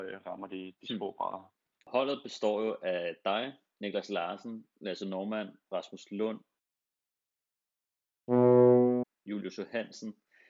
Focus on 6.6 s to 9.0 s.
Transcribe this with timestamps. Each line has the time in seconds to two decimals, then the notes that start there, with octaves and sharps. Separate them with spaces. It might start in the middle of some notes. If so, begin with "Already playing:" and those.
8.30 B2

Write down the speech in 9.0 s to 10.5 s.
Julius Johansen.